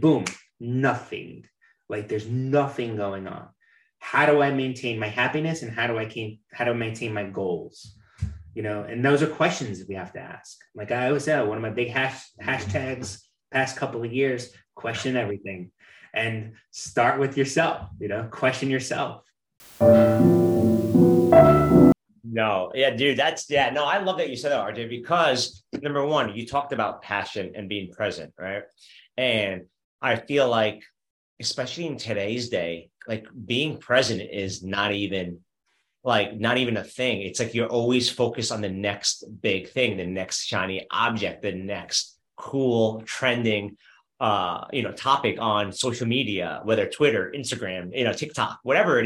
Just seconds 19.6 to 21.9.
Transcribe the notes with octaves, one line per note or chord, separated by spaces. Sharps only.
A2 D5
F3 B3
A2
F3 B3
D2 E5
C3 F3 B3 D4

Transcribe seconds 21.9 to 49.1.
No, yeah, dude, that's yeah, no, I love that you said that, RJ, because number one, you talked about passion and being present, right? And I feel like, especially in today's day, like being present is not even like not even a thing. It's like you're always focused on the next big thing, the next shiny object, the next cool trending uh, you know, topic on social media, whether Twitter, Instagram, you know, TikTok, whatever it